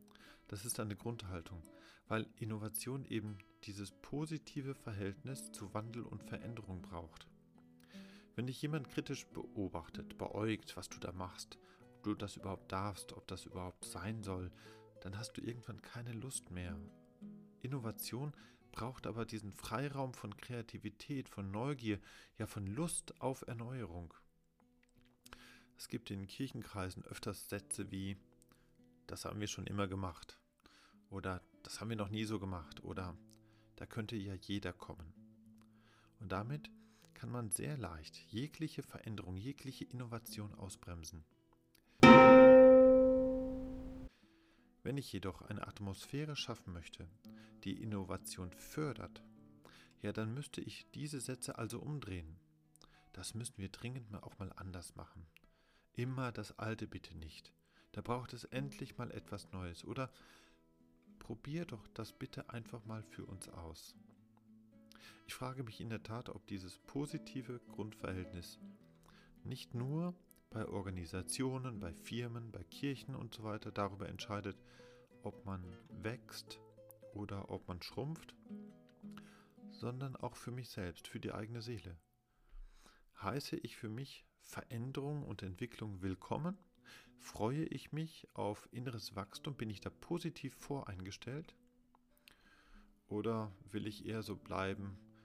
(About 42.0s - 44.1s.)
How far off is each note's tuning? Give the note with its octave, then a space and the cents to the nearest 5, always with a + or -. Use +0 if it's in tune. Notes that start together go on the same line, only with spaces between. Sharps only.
C4 -10 A#4 +0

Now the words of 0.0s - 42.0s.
Das ist eine Grundhaltung, weil Innovation eben dieses positive Verhältnis zu Wandel und Veränderung braucht. Wenn dich jemand kritisch beobachtet, beäugt, was du da machst, ob du das überhaupt darfst, ob das überhaupt sein soll, dann hast du irgendwann keine Lust mehr Innovation braucht aber diesen Freiraum von Kreativität, von Neugier, ja von Lust auf Erneuerung. Es gibt in Kirchenkreisen öfters Sätze wie, das haben wir schon immer gemacht oder das haben wir noch nie so gemacht oder da könnte ja jeder kommen. Und damit kann man sehr leicht jegliche Veränderung, jegliche Innovation ausbremsen.